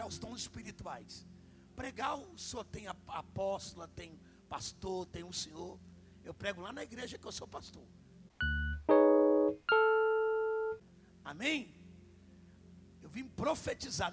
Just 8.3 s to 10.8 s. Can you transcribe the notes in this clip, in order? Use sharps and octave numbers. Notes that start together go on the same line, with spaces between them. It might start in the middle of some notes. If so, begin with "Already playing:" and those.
D2 F#6
D#4 G#4 B4 C#5
A4 F6